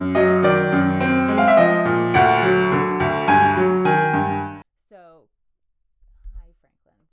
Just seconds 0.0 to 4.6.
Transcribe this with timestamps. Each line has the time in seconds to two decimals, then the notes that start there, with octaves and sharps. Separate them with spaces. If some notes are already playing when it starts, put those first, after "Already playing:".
Already playing: F#2
0.15 F#3 D#5
0.43 D#3 D5
0.72 F#2
1.00 C4
1.28 G#3
1.38 F5
1.48 E5
1.57 F3 D#5
1.85 A#2
2.14 D2 F#5
2.42 F#3
2.72 D3
3.00 D2
3.28 G2 G#5
3.57 F#3
3.85 D#3 G#5
4.13 G2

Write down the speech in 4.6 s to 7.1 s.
So, hi, Franklin.